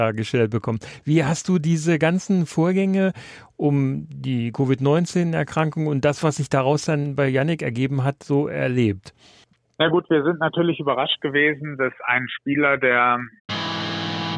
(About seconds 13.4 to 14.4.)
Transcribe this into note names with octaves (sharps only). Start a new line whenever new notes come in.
G#2 E3